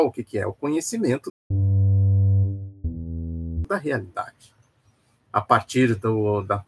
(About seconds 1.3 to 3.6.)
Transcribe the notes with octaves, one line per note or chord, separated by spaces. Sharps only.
G2
E2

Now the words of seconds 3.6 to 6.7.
da realidade. A partir do, da,